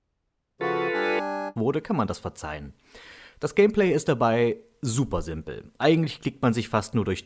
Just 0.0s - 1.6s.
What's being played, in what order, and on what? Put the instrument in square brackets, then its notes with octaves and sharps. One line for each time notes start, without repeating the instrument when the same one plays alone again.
[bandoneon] C#3 F3 F#4 [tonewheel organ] F4 A4 B4
[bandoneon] G3 D4 G#5